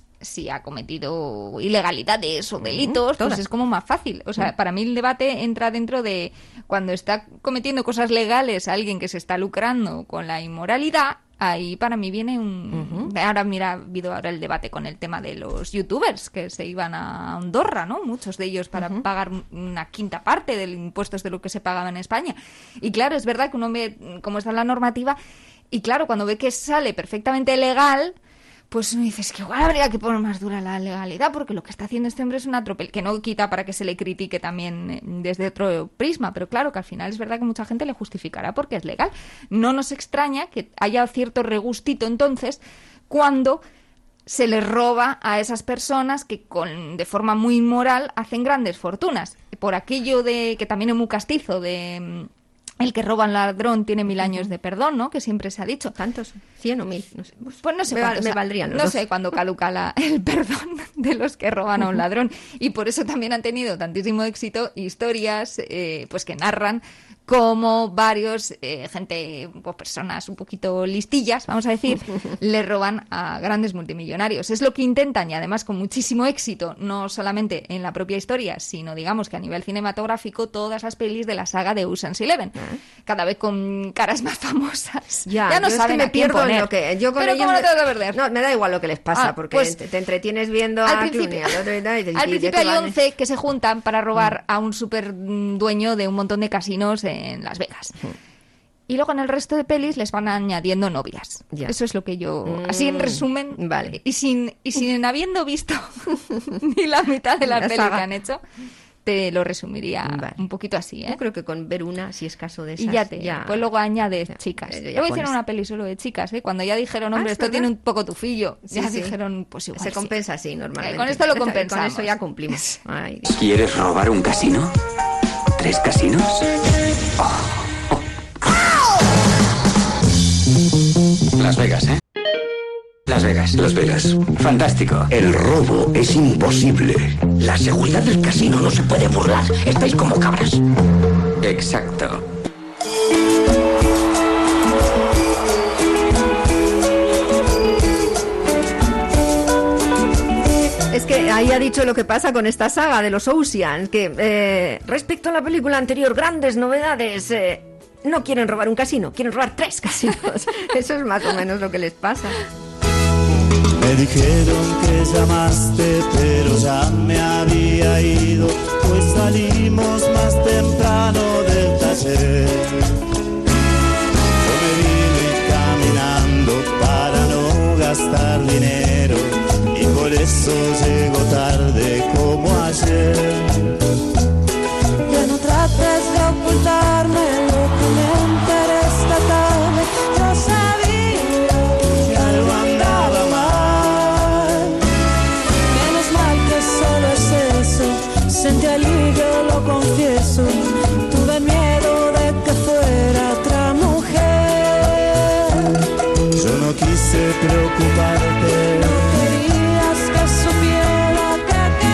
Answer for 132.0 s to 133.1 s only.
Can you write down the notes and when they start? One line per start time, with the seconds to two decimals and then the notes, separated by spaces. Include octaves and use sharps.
132.16 G#4
132.25 D#5
132.34 A#4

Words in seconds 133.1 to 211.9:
Las Vegas. Las Vegas. Fantástico. El robo es imposible. La seguridad del casino no se puede burlar. Estáis como cabras. Exacto. Es que ahí ha dicho lo que pasa con esta saga de los Oceans, que eh, respecto a la película anterior, grandes novedades. eh, no quieren robar un casino, quieren robar tres casinos. Eso es más o menos lo que les pasa. Me dijeron que llamaste, pero ya me había ido, pues salimos más temprano del taller. Yo me vine caminando para no gastar dinero y por eso llego tarde como ayer. Ya no trates de ocultarme lo que me